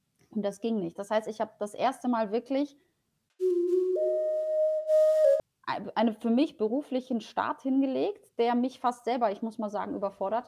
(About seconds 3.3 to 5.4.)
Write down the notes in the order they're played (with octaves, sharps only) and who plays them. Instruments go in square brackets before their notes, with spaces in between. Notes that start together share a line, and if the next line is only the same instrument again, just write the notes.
[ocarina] F#4
F4
F4
F#4
D#5
D#5
C#5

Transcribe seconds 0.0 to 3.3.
Und das ging nicht. Das heißt, ich habe das erste Mal wirklich